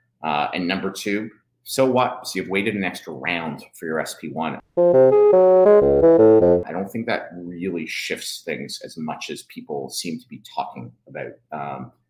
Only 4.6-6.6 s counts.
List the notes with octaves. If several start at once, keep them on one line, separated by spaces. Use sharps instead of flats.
F3
C3
G#4
F#3
G#3
C#2
E3
A2
F2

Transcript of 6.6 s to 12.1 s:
I don't think that really shifts things as much as people seem to be talking about. Um,